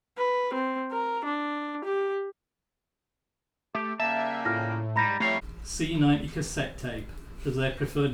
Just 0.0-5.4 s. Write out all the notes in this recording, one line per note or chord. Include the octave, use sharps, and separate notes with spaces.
B4
C4
A#4
D4
G4
A3 G4
C#3 G3 A#3 E5 A5
A2 F4 F6 A#6
G#2 G3 A#5 B5 A#6
F2 G3 A3 E4 C#5 F5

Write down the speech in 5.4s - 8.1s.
C90 cassette tape as their preferred